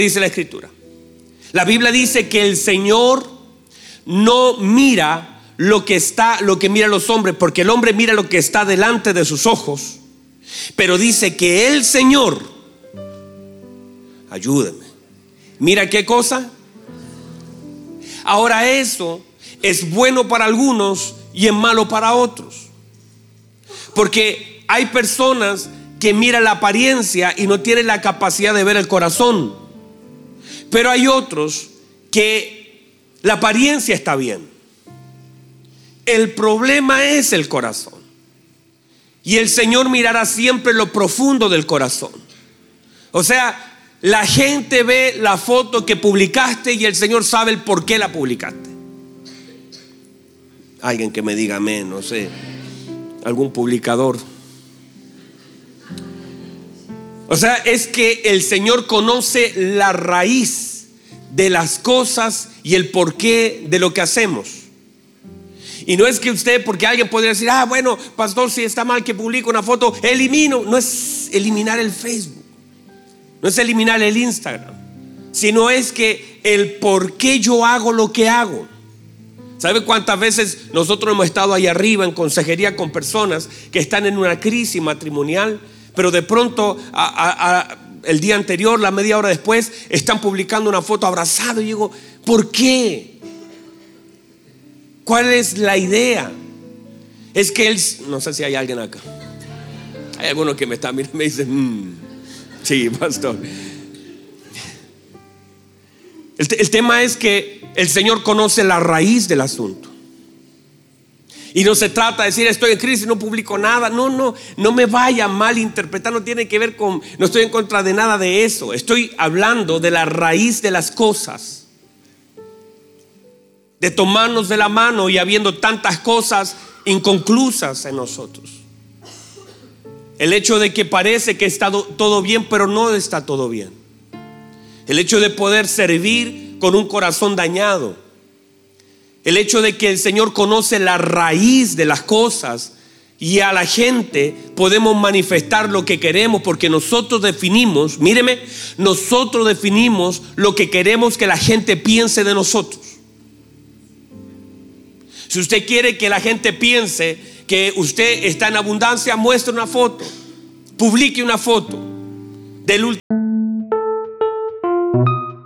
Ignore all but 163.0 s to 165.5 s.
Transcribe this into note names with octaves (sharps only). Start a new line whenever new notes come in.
A3
A4
A4
F4
B2
D#6